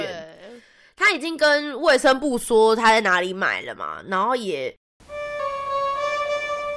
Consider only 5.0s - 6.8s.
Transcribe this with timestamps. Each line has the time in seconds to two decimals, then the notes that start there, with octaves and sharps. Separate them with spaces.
5.10 D5
5.39 C#5
5.69 C#5
5.98 D5
6.27 D5